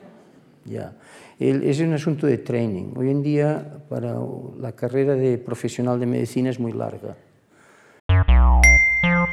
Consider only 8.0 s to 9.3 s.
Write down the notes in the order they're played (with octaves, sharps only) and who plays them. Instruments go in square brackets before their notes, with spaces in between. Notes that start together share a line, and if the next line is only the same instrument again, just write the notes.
[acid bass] F#2
B1
[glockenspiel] C7
[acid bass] F3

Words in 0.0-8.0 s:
Ya. Es un asunto de training. Hoy en día, para la carrera de profesional de medicina es muy larga.